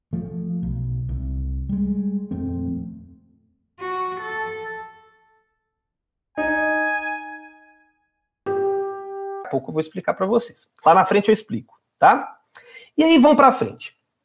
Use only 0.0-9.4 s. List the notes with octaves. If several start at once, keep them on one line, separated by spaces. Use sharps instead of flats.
F3 A3
B1
C2
G3 G#3
D#1 F2 A3 C4
F#4
A4
D#4 G#5
G4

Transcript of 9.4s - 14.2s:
pouco eu vou explicar para vocês. Lá na frente eu explico, tá? E aí vamos para frente.